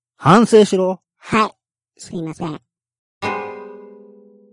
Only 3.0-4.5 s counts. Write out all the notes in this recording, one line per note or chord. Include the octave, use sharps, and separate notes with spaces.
G3 G#3 B3 C5